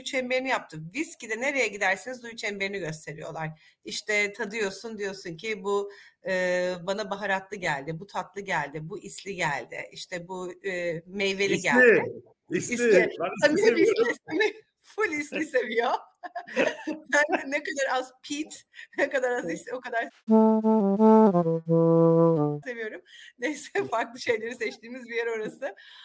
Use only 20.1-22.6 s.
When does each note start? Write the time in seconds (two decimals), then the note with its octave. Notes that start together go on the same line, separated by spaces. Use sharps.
20.28 A3
20.63 A3
20.80 G3
20.98 A3
21.27 G3
21.32 F3
21.44 E3
21.67 E3
22.37 D3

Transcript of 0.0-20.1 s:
çemberini yaptı. Viskide nereye giderseniz duyu çemberini gösteriyorlar. İşte tadıyorsun diyorsun ki bu e, bana baharatlı geldi, bu tatlı geldi, bu isli geldi, işte bu e, meyveli isli. geldi. İsli. İsli. Ben isli full isli seviyor. ben ne kadar az Pete, ne kadar az isli o kadar